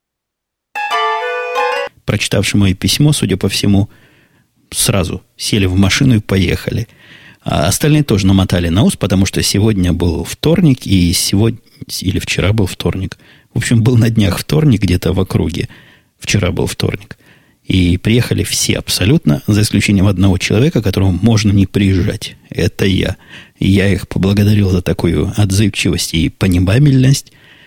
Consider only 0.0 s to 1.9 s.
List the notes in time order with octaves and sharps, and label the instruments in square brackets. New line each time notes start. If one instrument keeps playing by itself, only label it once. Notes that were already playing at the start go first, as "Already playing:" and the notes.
[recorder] G#5 [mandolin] A5
[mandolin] A4 B5 D6 [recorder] F5
[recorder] B4
[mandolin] C5 G#5 A5
C#5 B5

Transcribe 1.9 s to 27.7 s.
прочитавши мое письмо, судя по всему, сразу сели в машину и поехали. А остальные тоже намотали на ус, потому что сегодня был вторник, и сегодня, или вчера был вторник. В общем, был на днях вторник где-то в округе. Вчера был вторник. И приехали все абсолютно, за исключением одного человека, которому можно не приезжать. Это я. И я их поблагодарил за такую отзывчивость и понимабельность.